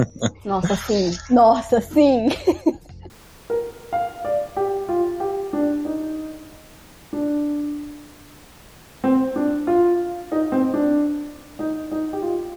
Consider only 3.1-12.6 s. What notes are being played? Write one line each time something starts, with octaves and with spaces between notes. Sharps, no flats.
A#4
F5
D5
G4
F4
G4
D4
D#4
D4
C4
D4
F4
D#4
C4
D4
D#4
D#4
G4
F4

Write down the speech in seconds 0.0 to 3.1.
Nossa, sim. Nossa, sim.